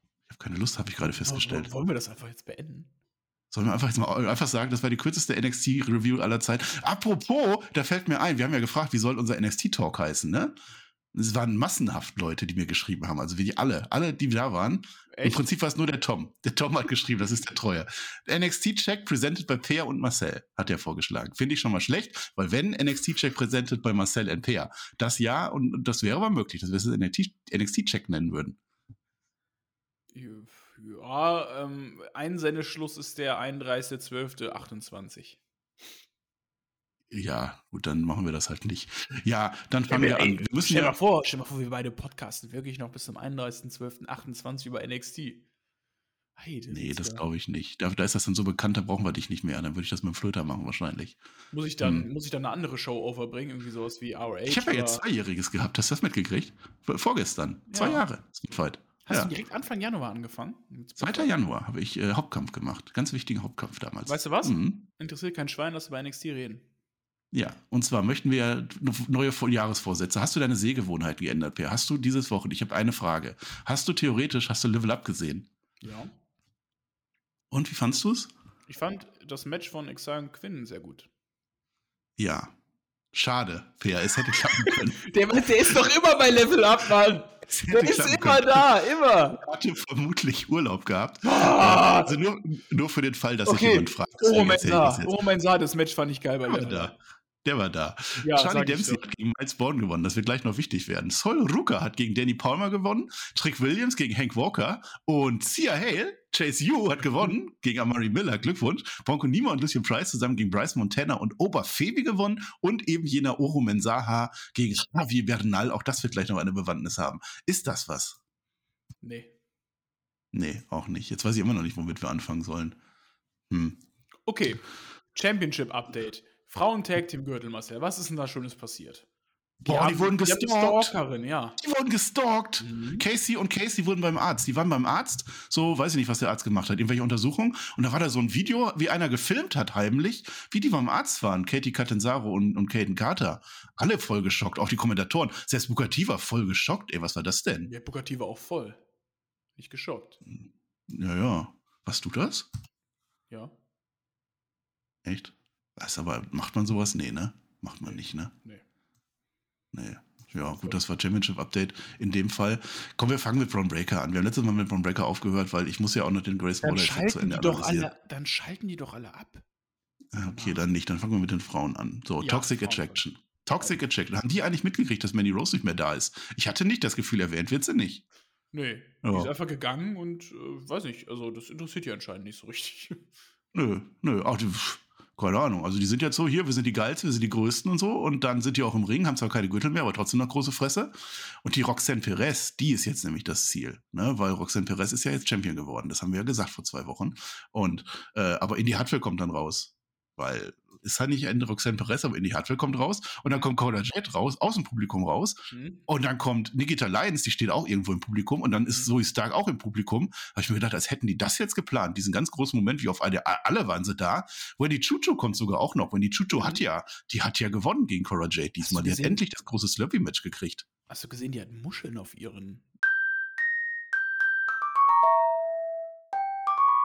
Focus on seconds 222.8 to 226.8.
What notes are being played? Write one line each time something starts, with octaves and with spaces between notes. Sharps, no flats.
G6
A#6
G6
G6
E6
D6
C#6
A#5
E5
G5
D6
C#6
B5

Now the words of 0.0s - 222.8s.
Habe keine Lust, habe ich gerade festgestellt. Wollen wir das einfach jetzt beenden? Sollen wir einfach jetzt mal einfach sagen, das war die kürzeste NXT-Review aller Zeit. Apropos, da fällt mir ein, wir haben ja gefragt, wie soll unser NXT-Talk heißen, ne? Es waren massenhaft Leute, die mir geschrieben haben, also wie die alle, alle, die da waren. Im Echt? Prinzip war es nur der Tom. Der Tom hat geschrieben, das ist der Treue. NXT-Check presented by Peer und Marcel, hat er vorgeschlagen. Finde ich schon mal schlecht, weil wenn NXT-Check presented by Marcel und Peer, das ja, und und das wäre aber möglich, dass wir es NXT-Check nennen würden. Ja, ähm, Einsendeschluss ist der 31.12.28. Ja, gut, dann machen wir das halt nicht. Ja, dann fangen wir an. Wir müssen stell, ja, mal vor, stell mal vor, wir beide podcasten wirklich noch bis zum 31.12.28 über NXT. Hey, das Nee, das ja- glaube ich nicht. Da, da ist das dann so bekannt, da brauchen wir dich nicht mehr. Dann würde ich das mit dem Flöter machen wahrscheinlich. Muss ich dann, Hm. muss ich dann eine andere Show overbringen, irgendwie sowas wie RA? Ich habe ja jetzt Zweijähriges gehabt. Hast du das mitgekriegt? Vorgestern. Zwei Ja. Jahre. Speedfight. Hast Ja. du direkt Anfang Januar angefangen? Mit 2. Januar habe ich äh, Hauptkampf gemacht. Ganz wichtigen Hauptkampf damals. Weißt du was? Mhm. Interessiert kein Schwein, lass über NXT reden. Ja, und zwar möchten wir ja neue Vor- Jahresvorsätze. Hast du deine Sehgewohnheiten geändert, Per? Hast du dieses Wochen, ich habe eine Frage. Hast du theoretisch, hast du Level Up gesehen? Ja. Und wie fandst du es? Ich fand das Match von Exile und Quinn sehr gut. Ja. Schade, Per, es hätte klappen können. Der, der ist doch immer bei Level Up, Mann. Es hätte klappen können. da, immer. Ich hatte vermutlich Urlaub gehabt. Ah, Also nur, nur für den Fall, dass Okay. jemand fragt. Ich Mensah. das jetzt. Oro Mensah, das Match fand ich geil bei Der Der war da. Ja, Charlie Dempsey hat gegen Miles Bourne gewonnen. Das wird gleich noch wichtig werden. Sol Ruka hat gegen Danny Palmer gewonnen. Trick Williams gegen Hank Walker. Und Sia Hale, Chase Yu hat gewonnen gegen Amari Miller. Glückwunsch. Bronco Nima und Lucien Price zusammen gegen Bryce Montana und Oba Febi gewonnen. Und eben jener Oro Mensaha gegen Javi Bernal. Auch das wird gleich noch eine Bewandtnis haben. Ist das was? Nee. Nee, auch nicht. Jetzt weiß ich immer noch nicht, womit wir anfangen sollen. Hm. Okay. Championship Update. Frauen-Tag-Team-Gürtel, Marcel. Was ist denn da Schönes passiert? Boah, die, wurden Die haben gestalkt. Stalkerin, ja. Die wurden gestalkt. Mhm. Casey und Casey wurden beim Arzt. Die waren beim Arzt, so weiß ich nicht, was der Arzt gemacht hat, irgendwelche Untersuchungen. Und da war da so ein Video, wie einer gefilmt hat, heimlich, wie die beim Arzt waren. Katie Catanzaro und, und Caden Carter. Alle voll geschockt, auch die Kommentatoren. Selbst T war voll geschockt. Ey, was war das denn? Booker T war auch voll. Nicht geschockt. Ja, ja. Was tut das? Ja. Echt? Was, aber macht man sowas? Nee, ne? Macht man nicht, ne? Nee. Nee. Ja, gut, das war Championship Update in dem Fall. Komm, wir fangen mit Braun Breaker an. Wir haben letztes Mal mit Braun Breaker aufgehört, weil ich muss ja auch noch den Grace Waller zu schalten, Ende die doch alle, dann schalten die doch alle ab. Ah, Okay, dann nicht. Dann fangen wir mit den Frauen an. So, Ja, Toxic Frauen. Attraction. Toxic Attraction. Haben die eigentlich mitgekriegt, dass Mandy Rose nicht mehr da ist? Ich hatte nicht das Gefühl, erwähnt wird sie nicht. Nee, Ja. die ist einfach gegangen und äh, weiß nicht, also das interessiert die anscheinend nicht so richtig. Nö, nö. Ach, die, pff, keine Ahnung. Also die sind jetzt so hier, wir sind die geilsten, wir sind die größten und so. Und dann sind die auch im Ring, haben zwar keine Gürtel mehr, aber trotzdem noch große Fresse. Und die Roxanne Perez, die ist jetzt nämlich das Ziel. Ne? Weil Roxanne Perez ist ja jetzt Champion geworden. Das haben wir ja gesagt vor zwei Wochen. Und äh, aber Indy Hartwell kommt dann raus. Weil ist halt nicht Ende Roxanne Perez, aber Indy Hartwell kommt raus. Und dann kommt Coda Jet raus, aus dem Publikum raus. Hm? Und dann kommt Nikita Lyons, die steht auch irgendwo im Publikum und dann ist Zoe Stark auch im Publikum. Habe ich mir gedacht, als hätten die das jetzt geplant, diesen ganz großen Moment, wie auf eine, alle waren sie da. Wendy Chucho kommt sogar auch noch. Wendy Chucho hat ja, die hat ja gewonnen gegen Cora Jade diesmal. Die hat endlich das große Slurpee-Match gekriegt. Hast du gesehen, die hat Muscheln auf ihren